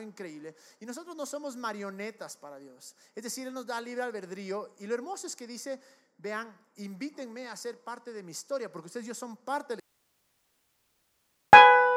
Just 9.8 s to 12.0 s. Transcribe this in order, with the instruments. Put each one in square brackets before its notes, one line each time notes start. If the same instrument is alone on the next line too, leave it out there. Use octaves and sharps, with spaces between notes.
[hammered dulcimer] B4 [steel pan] G#5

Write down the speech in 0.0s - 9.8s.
increíble y nosotros no somos marionetas para Dios. Es decir, Él nos da libre albedrío y lo hermoso es que dice, vean, invítenme a ser parte de mi historia, porque ustedes yo son parte de la